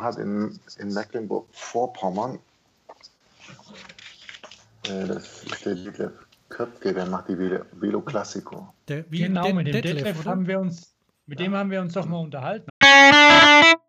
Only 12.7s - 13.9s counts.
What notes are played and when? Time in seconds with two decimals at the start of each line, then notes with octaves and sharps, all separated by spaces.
12.83 C#4
13.12 D4
13.30 E4
13.41 D4
13.62 E4